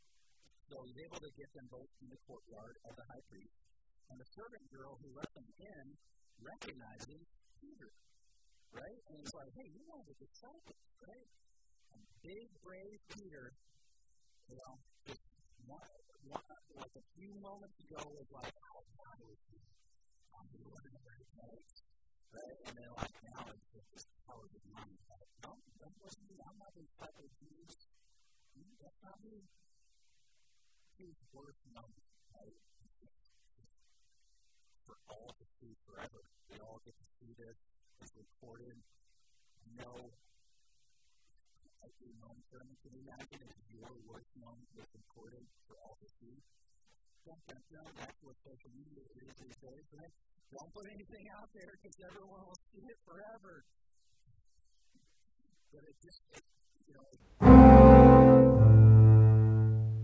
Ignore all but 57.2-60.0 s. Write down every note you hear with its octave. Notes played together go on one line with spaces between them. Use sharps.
C2 A3 B3 C4
A2